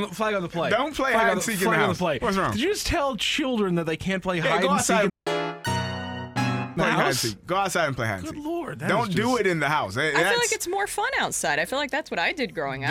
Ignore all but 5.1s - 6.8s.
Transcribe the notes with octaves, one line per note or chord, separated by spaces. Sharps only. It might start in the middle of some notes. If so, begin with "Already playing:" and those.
E3 D4 F4 G#4
F#2 B2 A#5 F#6
G2 B2 C4 G#5 E6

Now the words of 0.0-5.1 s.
on, the, flag on the play. Don't play Flag hide on and the- seek in the flag on house. play. What's wrong? Did you just tell children that they can't play Yeah, hide go and seek in